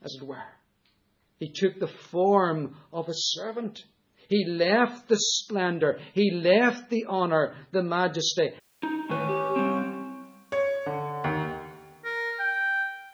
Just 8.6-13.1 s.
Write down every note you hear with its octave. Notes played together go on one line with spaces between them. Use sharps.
D#4
A2 D#3 C#4 B4
G4
G3 C4
C#5
D3
D#2
A#4
G5